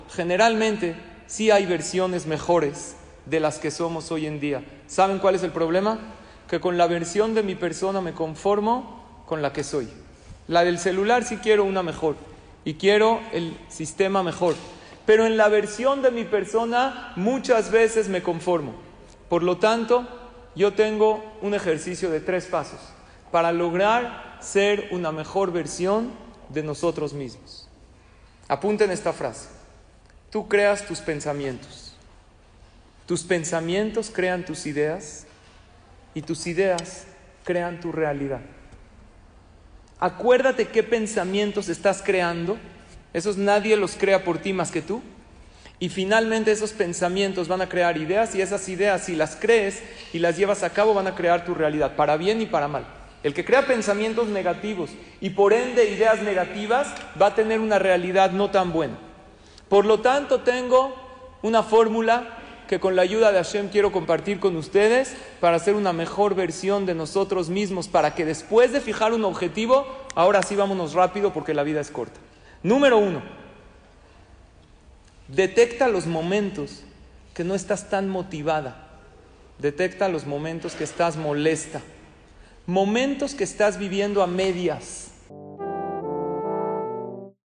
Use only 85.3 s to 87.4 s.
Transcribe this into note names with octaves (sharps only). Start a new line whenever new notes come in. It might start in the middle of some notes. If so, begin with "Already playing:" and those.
Already playing: G2 D3
F2 E3 G3 G4
E2 D3 F3 A4
A2 E3 G3
B2
G3